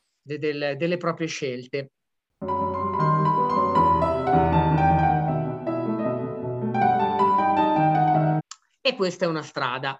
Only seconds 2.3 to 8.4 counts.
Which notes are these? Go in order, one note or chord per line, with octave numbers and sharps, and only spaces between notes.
F#2
B5
F#2
C6
G3
B5
D#3 C6
G3
B5
B3
C6
F#2
E2 B5
C3
E5
C3
F#5
E2
D#3 A5
E2
G5
D#3
G5
F#5
D#3
B2 E5
B2
E4 E5
A3
D#5
B2 E5
B2
B2
A3
G5
G2 F#5
G2 A5
G2 B5
D#4 G5
D#4 A5
D#3 G5
D#4 F#5
F#5
D#3 E5